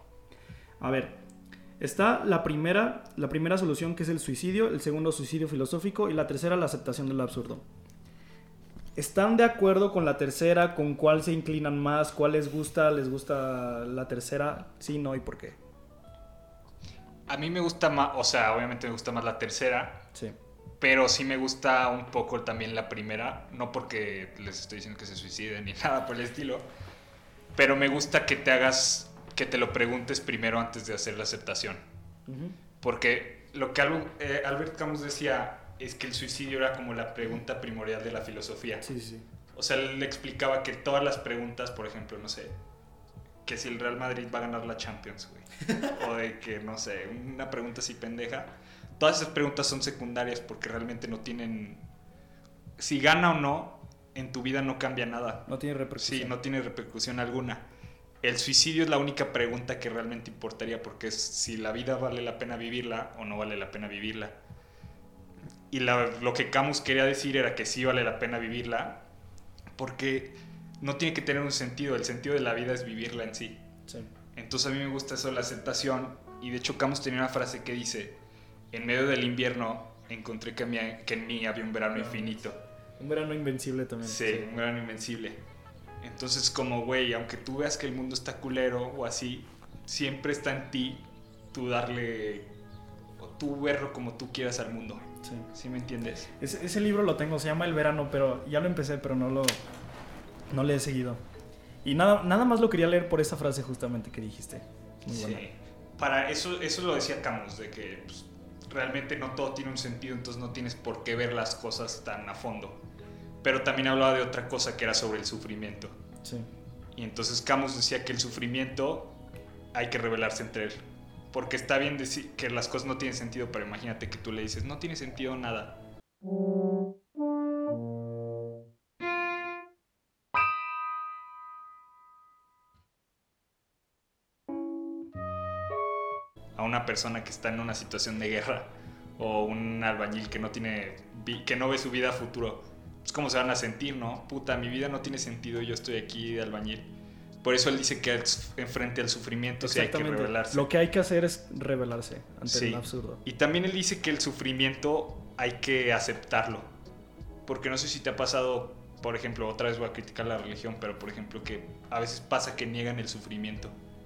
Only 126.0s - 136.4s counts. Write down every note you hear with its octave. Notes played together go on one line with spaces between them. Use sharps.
F#3 G3
D4
A#2
F4
B5 D#6 G6 D7 E7
C#4 E4
F#2 D#5
G#4 D5 E5 C#6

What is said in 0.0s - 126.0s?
A ver, está la primera, la primera solución que es el suicidio, el segundo suicidio filosófico y la tercera la aceptación del absurdo. ¿Están de acuerdo con la tercera? ¿Con cuál se inclinan más? ¿Cuál les gusta? ¿Les gusta la tercera? Sí, no y por qué. A mí me gusta más, o sea, obviamente me gusta más la tercera, Sí. pero sí me gusta un poco también la primera, no porque les estoy diciendo que se suiciden ni nada por el estilo, pero me gusta que te hagas, que te lo preguntes primero antes de hacer la aceptación. Ujú. Porque lo que eh, Albert Camus decía es que el suicidio era como la pregunta primordial de la filosofía. Sí, sí. O sea, él le explicaba que todas las preguntas, por ejemplo, no sé, que si el Real Madrid va a ganar la Champions, güey. o de que, no sé, una pregunta así pendeja. Todas esas preguntas son secundarias porque realmente no tienen... Si gana o no, en tu vida no cambia nada. No tiene repercusión. Sí, no tiene repercusión alguna. El suicidio es la única pregunta que realmente importaría porque es si la vida vale la pena vivirla o no vale la pena vivirla. Y la- lo que Camus quería decir era que sí vale la pena vivirla porque no tiene que tener un sentido. El sentido de la vida es vivirla en sí. Sí. Entonces a mí me gusta eso la aceptación. Y de hecho Camus tenía una frase que dice, en medio del invierno encontré que, que en mí había un verano infinito. Un verano invencible también. Sí, un verano invencible. Entonces como, güey, aunque tú veas que el mundo está culero o así, siempre está en ti tú darle, o tú verlo como tú quieras al mundo. Sí. ¿Sí me entiendes? Ese, ese libro lo tengo, se llama El verano, pero ya lo empecé, pero no lo, no le he seguido. Y nada, nada más lo quería leer por esa frase justamente que dijiste. sí. Para eso, eso lo decía Camus, de que pues, realmente no todo tiene un sentido, entonces no tienes por qué ver las cosas tan a fondo. Pero también hablaba de otra cosa que era sobre el sufrimiento. Sí. Y entonces Camus decía que el sufrimiento hay que revelarse entre él. Porque está bien decir que las cosas no tienen sentido, pero imagínate que tú le dices, no tiene sentido nada